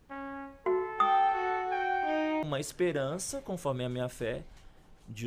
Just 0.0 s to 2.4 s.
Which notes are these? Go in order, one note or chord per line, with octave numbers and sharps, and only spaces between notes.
C#4
F#4 A4
G5 D#6
F#4
G5
D#4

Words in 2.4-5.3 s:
uma esperança, conforme a minha fé, de